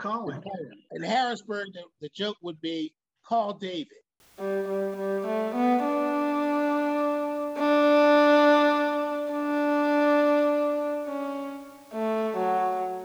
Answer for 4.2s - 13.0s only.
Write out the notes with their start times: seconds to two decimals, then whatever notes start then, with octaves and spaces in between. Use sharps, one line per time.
4.39 G3
4.68 G3
4.97 G3
5.27 A3
5.55 B3
5.84 D4
7.58 D4
9.33 D4
11.07 C#4
11.93 A3
12.37 F#3